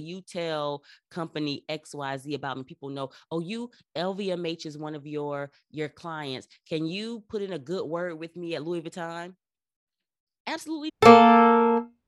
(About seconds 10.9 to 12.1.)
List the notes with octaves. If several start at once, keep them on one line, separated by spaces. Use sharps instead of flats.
A#3 A4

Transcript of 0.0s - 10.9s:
you tell company xyz about me? People know oh you lvmh is one of your your clients. Can you put in a good word with me at louis vuitton? Absolutely